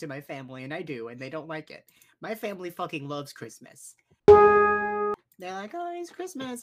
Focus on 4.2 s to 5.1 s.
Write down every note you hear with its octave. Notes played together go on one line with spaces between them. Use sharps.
G#4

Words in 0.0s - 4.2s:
to my family, and I do, and they don't like it. My family fucking loves Christmas.